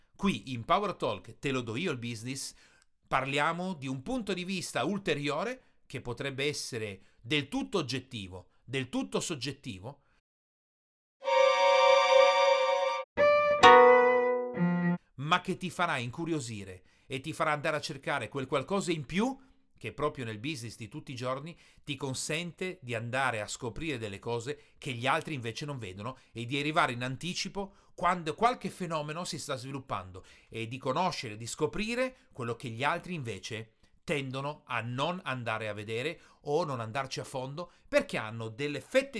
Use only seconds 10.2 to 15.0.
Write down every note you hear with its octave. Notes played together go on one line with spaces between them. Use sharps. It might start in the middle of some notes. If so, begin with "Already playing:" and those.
C5 C#5 F#5 A#5 D6
D5
B3 F#4 A#4 B4
F3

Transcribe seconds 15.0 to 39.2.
ma che ti farà incuriosire e ti farà andare a cercare quel qualcosa in più che proprio nel business di tutti i giorni ti consente di andare a scoprire delle cose che gli altri invece non vedono e di arrivare in anticipo quando qualche fenomeno si sta sviluppando e di conoscere, di scoprire quello che gli altri invece tendono a non andare a vedere o non andarci a fondo perché hanno delle fette